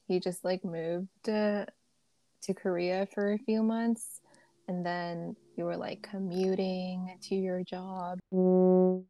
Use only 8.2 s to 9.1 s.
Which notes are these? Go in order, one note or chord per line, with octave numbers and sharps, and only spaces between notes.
F#3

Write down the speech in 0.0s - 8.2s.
he just like moved to, to Korea for a few months. And then you were like commuting to your job